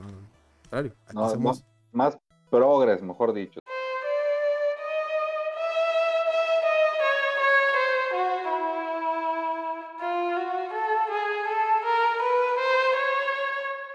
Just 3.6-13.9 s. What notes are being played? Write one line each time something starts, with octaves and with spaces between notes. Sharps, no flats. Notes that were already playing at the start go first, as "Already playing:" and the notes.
C5
D5
D#5
E5
E5
D#5
C#5
C#5
C5
F#4
E4
F4
F#4
A4
G#4
A4
A#4
B4
C5
C#5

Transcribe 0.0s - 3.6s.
No, no. Contrario. Aquí No, somos- Más progres, mejor dicho.